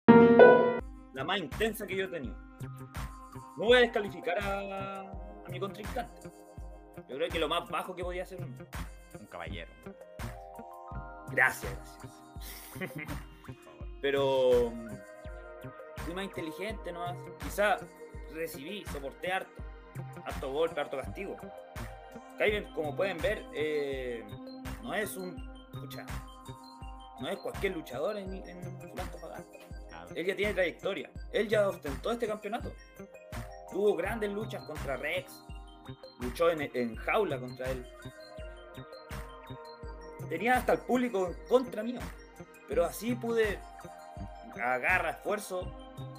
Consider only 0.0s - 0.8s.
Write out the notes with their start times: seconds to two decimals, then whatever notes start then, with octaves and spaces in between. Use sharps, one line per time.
0.08 A#3
0.39 B4